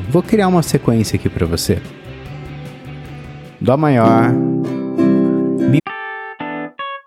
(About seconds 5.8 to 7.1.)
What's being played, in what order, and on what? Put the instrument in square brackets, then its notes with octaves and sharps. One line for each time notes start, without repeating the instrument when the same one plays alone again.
[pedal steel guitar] G4 A4
E3 B3 D4 A4
C#5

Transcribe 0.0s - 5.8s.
Vou criar uma sequência aqui para você. Dó maior, Mi